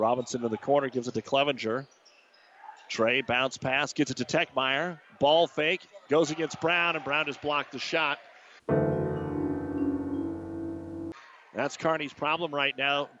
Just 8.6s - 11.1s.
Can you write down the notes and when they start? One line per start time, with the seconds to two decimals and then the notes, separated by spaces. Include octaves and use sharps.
8.68 F#1 E2 D3 A3 D4 F#4
8.92 E4
9.16 D4
9.41 C#4
9.78 C#4
10.14 E4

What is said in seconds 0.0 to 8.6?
Robinson in the corner gives it to Clevenger. Trey bounce pass, gets it to Techmeyer. Ball fake, goes against Brown, and Brown just blocked the shot.